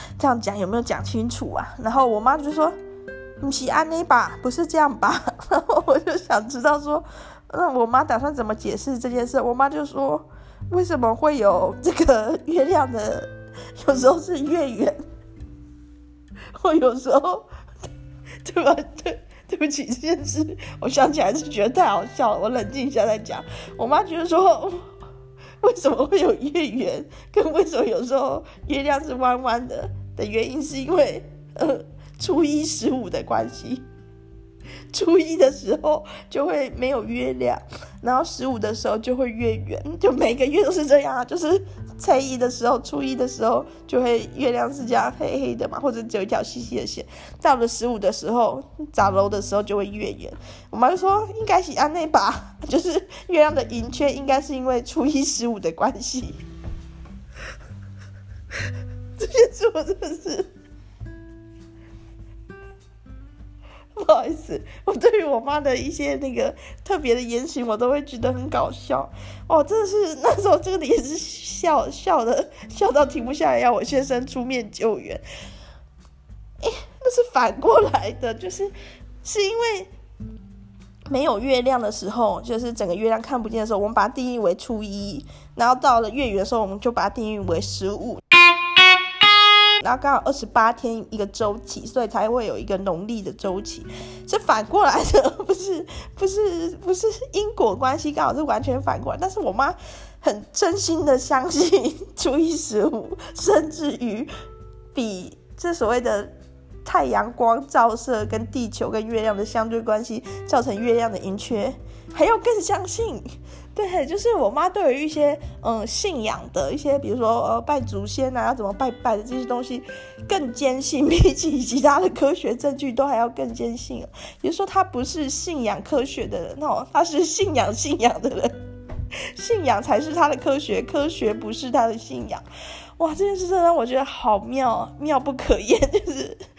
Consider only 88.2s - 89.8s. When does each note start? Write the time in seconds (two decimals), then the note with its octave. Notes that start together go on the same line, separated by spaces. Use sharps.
88.33 F4
88.78 F#4
89.23 G#4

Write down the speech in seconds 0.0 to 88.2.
这样讲有没有讲清楚啊？然后我妈就说：“你是安妮吧？不是这样吧？” 然后我就想知道说，那我妈打算怎么解释这件事？我妈就说。为什么会有这个月亮的？有时候是月圆，或有时候，对吧？对， 对不起，这件事我想起来是觉得太好笑了。我冷静一下再讲。我妈觉得说，为什么会有月圆，跟为什么有时候月亮是弯弯的的原因，是因为呃初一十五的关系。初一的时候就会没有月亮，然后十五的时候就会月圆，就每个月都是这样啊。就是初一的时候，初一的时候就会月亮是这样黑黑的嘛，或者只有一条细细的线。到了十五的时候，长楼的时候就会月圆。我妈就说应该是按那把，就是月亮的圆缺应该是因为初一十五的关系。这些是我真的是。不好意思，我对于我妈的一些那个特别的言行，我都会觉得很搞笑。哦，真的是 那时候这个也是笑笑的，笑到停不下来，要我先生出面救援。诶，那是反过来的，就是是因为没有月亮的时候，就是整个月亮看不见的时候，我们把它定义为初一。然后到了月圆的时候，我们就把它定义为十五。